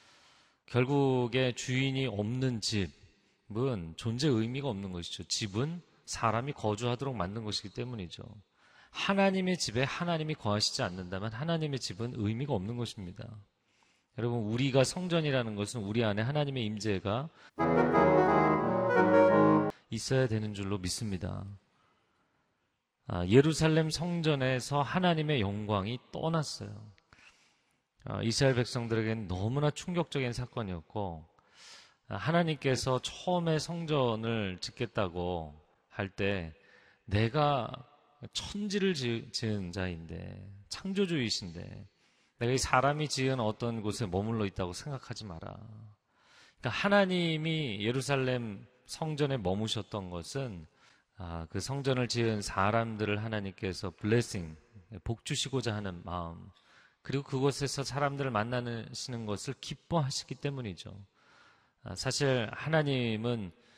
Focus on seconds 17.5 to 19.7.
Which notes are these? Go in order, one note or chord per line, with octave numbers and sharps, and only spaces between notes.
E2 C#3 E3 E4 G#4
F#4 A#4
D#2 D#3 F#3 E4 G#4
F#4
D#2 D#3 G#3 E4 G#4
A#2 F#3
B4
G#2 F#3 F#4 A#4
A#4 C#5
G#2 D#3 G#3